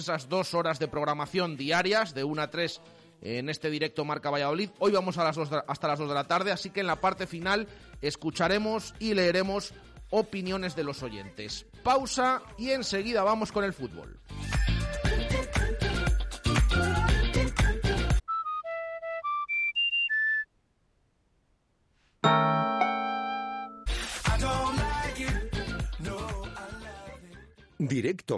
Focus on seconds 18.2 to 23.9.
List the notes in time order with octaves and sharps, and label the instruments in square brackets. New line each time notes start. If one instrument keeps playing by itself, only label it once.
[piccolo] E6
D#6
E5
E5
D6
D7
F7
F7
A6
[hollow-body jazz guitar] D#3 [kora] A3 C#4 A#4 [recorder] G5 [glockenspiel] E6
[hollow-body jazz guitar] F#5